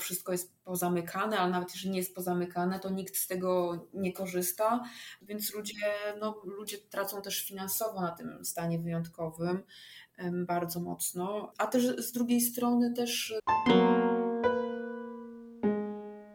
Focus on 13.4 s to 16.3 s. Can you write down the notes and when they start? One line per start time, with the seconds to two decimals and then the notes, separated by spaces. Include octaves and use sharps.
13.47 A5 C6
13.66 F#3 A#3 B3 C6
14.44 B4
15.63 G#3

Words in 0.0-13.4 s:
wszystko jest pozamykane, ale nawet jeżeli nie jest pozamykane, to nikt z tego nie korzysta, więc ludzie, no, ludzie tracą też finansowo na tym stanie wyjątkowym bardzo mocno, a też z drugiej strony też